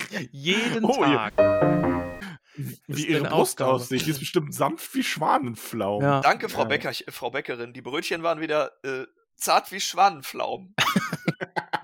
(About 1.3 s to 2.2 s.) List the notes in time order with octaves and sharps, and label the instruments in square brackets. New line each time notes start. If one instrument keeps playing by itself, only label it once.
[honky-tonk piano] G2 [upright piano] D#5
[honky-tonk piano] D3 F3
F2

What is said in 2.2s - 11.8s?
Tag. ist wie ihre Brust aussieht. Die ist bestimmt sanft wie Schwanenflaum. Ja. Danke, Frau, Ja. Bäcker, Frau Bäckerin. Die Brötchen waren wieder äh, zart wie Schwanenflaum.